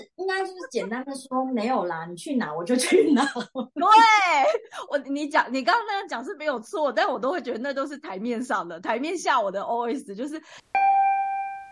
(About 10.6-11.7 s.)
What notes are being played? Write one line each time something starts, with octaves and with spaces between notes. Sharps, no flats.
G5